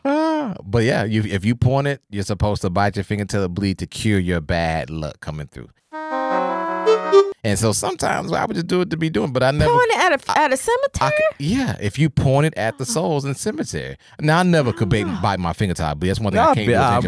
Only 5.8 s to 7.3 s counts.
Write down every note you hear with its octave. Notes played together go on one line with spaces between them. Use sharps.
D#4
C4
F#3
E4
F#3
A4 D#5
D#4
G4